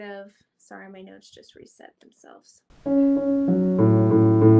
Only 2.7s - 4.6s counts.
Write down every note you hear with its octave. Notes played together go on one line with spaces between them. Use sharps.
C#4
C#4
F#3
A2
A2
A2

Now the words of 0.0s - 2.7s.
of. Sorry, my notes just reset themselves.